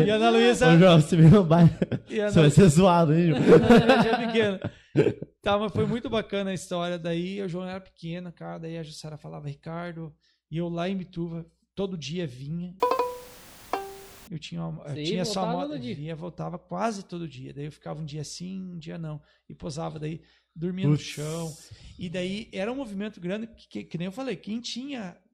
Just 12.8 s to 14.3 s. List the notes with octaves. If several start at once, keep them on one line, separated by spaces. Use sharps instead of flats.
B4
C5
B4
G4